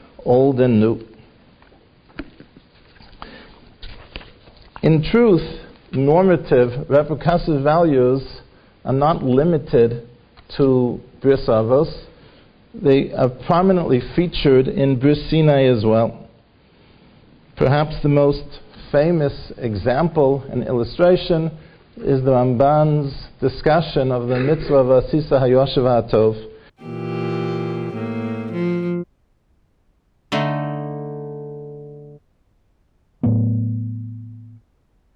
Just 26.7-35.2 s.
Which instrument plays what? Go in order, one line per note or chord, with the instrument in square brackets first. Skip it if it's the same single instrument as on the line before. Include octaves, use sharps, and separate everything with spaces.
[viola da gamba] A#2 E3 G4
A2 A#3
F3
[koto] D3 A3 D#4
[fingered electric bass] A2 F#3 A3 B3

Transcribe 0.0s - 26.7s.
old and new. In truth, normative, repercussive values are not limited to Bris Avos. They are prominently featured in Bris Sinai as well. Perhaps the most famous example and illustration is the Ramban's discussion of the mitzvah of Asisa Hayoshev.